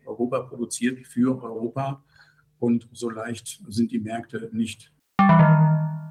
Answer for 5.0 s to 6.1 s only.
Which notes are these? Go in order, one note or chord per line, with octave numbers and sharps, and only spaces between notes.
G3
E3
D#3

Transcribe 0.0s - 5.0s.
Europa produziert für Europa und so leicht sind die Märkte nicht